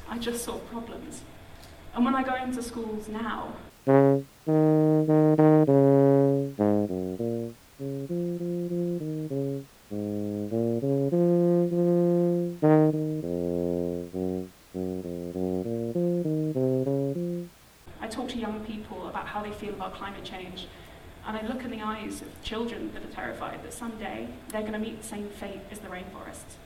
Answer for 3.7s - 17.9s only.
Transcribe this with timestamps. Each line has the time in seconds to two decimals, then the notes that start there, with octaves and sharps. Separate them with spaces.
3.87 C#3
4.47 D#3
5.08 D#3
5.38 D#3
5.67 C#3
6.59 G#2
6.89 F#2
7.19 A#2
7.79 C#3
8.09 F3
8.40 F3
8.70 F3
9.00 D#3
9.30 C#3
9.91 G#2
10.51 A#2
10.82 C#3
11.12 F3
11.72 F3
12.62 D#3
12.93 D#3
13.23 F2
14.14 F#2
14.74 F#2
15.03 F2
15.34 F#2
15.65 A#2
15.95 F3
16.24 D#3
16.55 C3
16.86 C#3
17.15 F3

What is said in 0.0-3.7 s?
I just saw problems. And when I go into schools now,